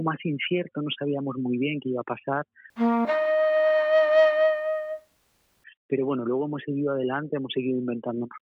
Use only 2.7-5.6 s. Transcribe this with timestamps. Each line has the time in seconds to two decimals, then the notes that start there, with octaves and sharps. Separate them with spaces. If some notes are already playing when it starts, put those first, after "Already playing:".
2.78 A#3
3.07 D#5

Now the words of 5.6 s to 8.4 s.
pero bueno, luego hemos seguido adelante, hemos seguido inventando nuevos